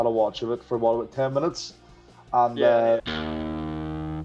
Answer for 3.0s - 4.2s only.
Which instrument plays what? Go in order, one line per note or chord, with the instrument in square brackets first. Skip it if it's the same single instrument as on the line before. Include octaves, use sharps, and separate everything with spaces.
[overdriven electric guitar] D#2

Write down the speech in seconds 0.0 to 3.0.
a watch of it for what about ten minutes, and yeah, uh,